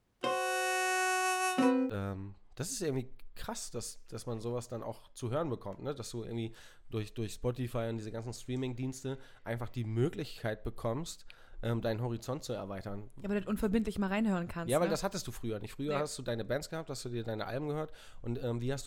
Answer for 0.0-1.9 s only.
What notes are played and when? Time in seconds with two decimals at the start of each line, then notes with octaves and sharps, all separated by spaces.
0.24 F#4 C5
1.58 C4 B4